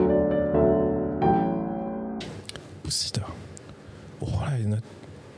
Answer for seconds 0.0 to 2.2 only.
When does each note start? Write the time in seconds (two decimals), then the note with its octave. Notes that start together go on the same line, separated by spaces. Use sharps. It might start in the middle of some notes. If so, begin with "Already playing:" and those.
Already playing: E1 D2 D3 F#3
0.09 D5
0.31 D5
0.54 E1 D2 D3 F#3 E5
1.21 A1 A2 F#3 G5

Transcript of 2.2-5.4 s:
不是的。我后来呢，